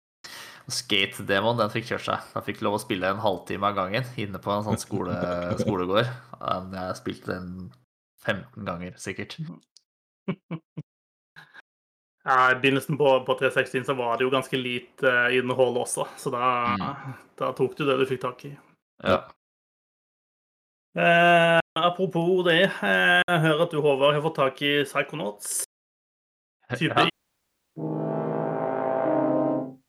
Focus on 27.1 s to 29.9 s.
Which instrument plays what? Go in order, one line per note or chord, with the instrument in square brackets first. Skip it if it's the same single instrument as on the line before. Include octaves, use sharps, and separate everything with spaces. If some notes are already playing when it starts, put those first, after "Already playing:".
[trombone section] A1 C3 [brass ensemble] D#3 E3 A3
[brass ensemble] C#3 C4 [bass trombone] D#4